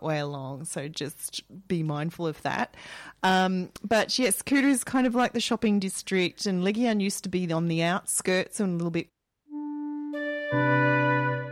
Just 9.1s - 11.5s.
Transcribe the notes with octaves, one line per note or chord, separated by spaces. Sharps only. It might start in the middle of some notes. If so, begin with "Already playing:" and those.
D4
D5
C3 D4 B4